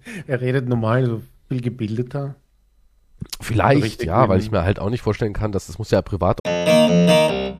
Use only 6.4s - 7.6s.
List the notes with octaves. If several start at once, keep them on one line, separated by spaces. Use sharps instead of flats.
F2
D#3 A#3
F2
D#3 A#3
C2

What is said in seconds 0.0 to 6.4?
er redet normal, so viel gebildeter. Vielleicht, ja, weil ich mir halt auch nicht vorstellen kann, dass das muss ja privat